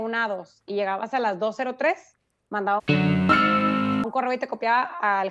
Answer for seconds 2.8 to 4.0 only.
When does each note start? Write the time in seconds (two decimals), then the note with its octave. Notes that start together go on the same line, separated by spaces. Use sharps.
2.89 F#2 D3 F#3
3.29 G#2 C4 D#4 E6 F6 A6 C#7